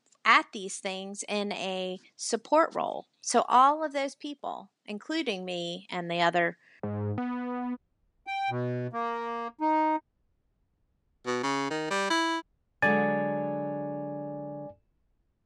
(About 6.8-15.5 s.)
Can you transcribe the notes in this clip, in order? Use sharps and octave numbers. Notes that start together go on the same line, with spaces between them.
G#2
B3
G5
B2
A#3
D#4
B2
C#3
D#3
G3
E4
D3 F#3 G#3 D5 G#5 A6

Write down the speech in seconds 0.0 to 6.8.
at these things in a support role. So all of those people, including me and the other